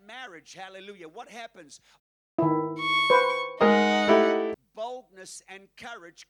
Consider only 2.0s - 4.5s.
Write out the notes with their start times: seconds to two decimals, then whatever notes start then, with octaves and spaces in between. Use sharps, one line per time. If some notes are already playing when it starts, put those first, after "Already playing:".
2.39 D#3 E4
2.80 C#6
3.10 B4 C5
3.61 G#3 D#4 A#4 D#5 F#5
4.07 A3 E4 G4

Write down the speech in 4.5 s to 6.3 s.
Boldness and courage